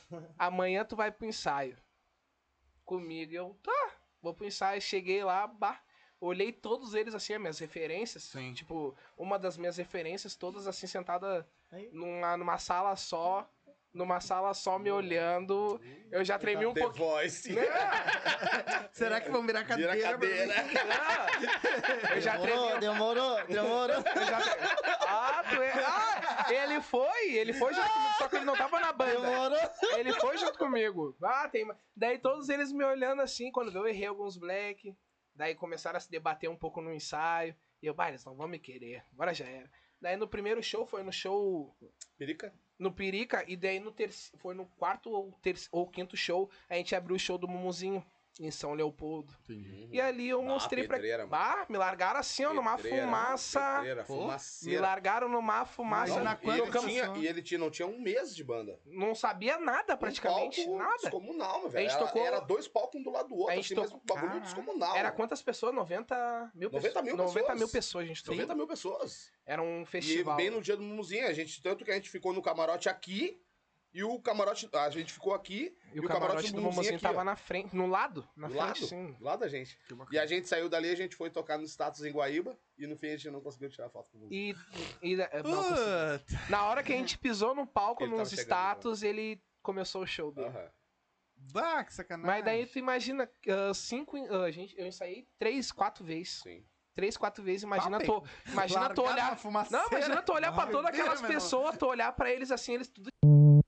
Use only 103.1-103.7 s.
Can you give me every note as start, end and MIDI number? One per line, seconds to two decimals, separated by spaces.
103.23 103.61 50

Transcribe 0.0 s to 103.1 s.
Amanhã tu vai pro ensaio. Comigo, eu, tá. Vou pro ensaio, cheguei lá, bah, olhei todos eles assim, as minhas referências. Sim. Tipo, uma das minhas referências, todas assim, sentada numa, numa sala só, numa sala só me olhando. Eu já tremi um The pouquinho. Voice. Será que vão virar cadeira? Vira cadeira. Eu já tremi Demorou, um demorou, demorou. Eu já... Ah, tu é... ele foi, ele foi junto comigo, só que ele não tava na banda. Ele foi junto comigo. Ah, tem. Daí todos eles me olhando assim, quando eu errei alguns black. Daí começaram a se debater um pouco no ensaio. E eu, bah, eles não vão me querer. Agora já era. Daí no primeiro show foi no show Perica? no Pirica. E daí no terceiro. Foi no quarto ou, terce... ou quinto show. A gente abriu o show do Mumuzinho. Em São Leopoldo. Entendi. E ali eu Ah, mostrei pra. pedreira. Bah, me largaram assim, ó, numa Pedreira, fumaça. Pedreira, Me largaram numa fumaça. Não, e, quanto ele tinha, e ele tinha, não tinha um mês de banda. Não sabia nada praticamente. Um palco nada. descomunal, meu A velho. gente Era, tocou- era dois palcos um do lado do outro, A gente assim tocou- mesmo, bagulho Caraca. descomunal. Era mano. quantas pessoas? 90 mil 90 pessoas. mil 90 pessoas. mil pessoas a gente tocou. 90 mil pessoas. Era um E festival. bem no dia do Mumuzinho, a gente, tanto que a gente ficou no camarote aqui, e o camarote, a gente ficou aqui, E o camarote do Mumuzinho aqui, tava ó, na frente, no lado, na do frente, lado, sim. do lado da gente. E a gente saiu dali, a gente foi tocar no status em Guaíba, e no fim a gente não conseguiu tirar foto com o Mumuzinho. E, e- na hora que a gente pisou no palco, Ele nos chegando, status, ele começou o show dele. Aham. Bah, que sacanagem. Mas daí tu imagina, ah, cinco, ah, gente, eu ensaiei três, quatro vezes. Sim. Três, quatro vezes, imagina Tá, tu, imagina tu olhar. Não, imagina tu olhar pra todas aquelas pessoas, tu olhar pra eles assim, eles tudo